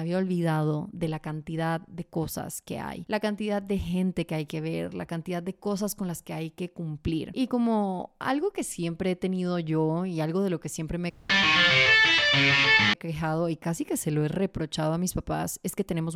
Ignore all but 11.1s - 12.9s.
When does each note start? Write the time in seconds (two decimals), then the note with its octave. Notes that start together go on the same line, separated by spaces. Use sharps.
11.30 G3
11.43 D#3
11.56 F3
11.70 C3
11.86 A4
12.06 E4
12.20 D5
12.34 C#3
12.51 C#3
12.64 A4
12.80 G#2